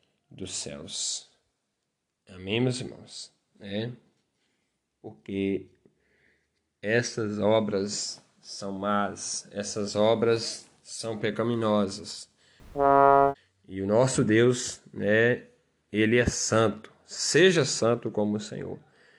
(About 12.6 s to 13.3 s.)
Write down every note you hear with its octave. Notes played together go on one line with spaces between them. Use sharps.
C#3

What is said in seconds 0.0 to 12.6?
dos céus. Amém, meus irmãos? É? Porque essas obras são más, essas obras são pecaminosas.